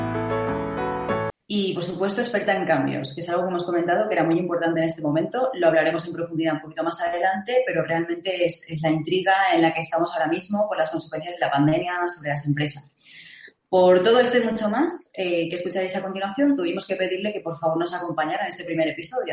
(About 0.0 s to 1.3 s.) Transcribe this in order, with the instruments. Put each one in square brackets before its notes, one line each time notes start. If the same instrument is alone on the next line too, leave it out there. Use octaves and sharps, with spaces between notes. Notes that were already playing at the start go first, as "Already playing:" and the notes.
Already playing: [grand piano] A1 A2 E3 B3 E4
E4 A4
A4 C#5
C#2 C#3 E3
F#4 B4
A2 E3 A4 C#5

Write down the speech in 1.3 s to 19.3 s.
y, por supuesto, experta en cambios, que es algo que hemos comentado que era muy importante en este momento. Lo hablaremos en profundidad un poquito más adelante, pero realmente es, es la intriga en la que estamos ahora mismo por las consecuencias de la pandemia sobre las empresas. Por todo esto y mucho más eh, que escucharéis a continuación, tuvimos que pedirle que por favor nos acompañara en este primer episodio,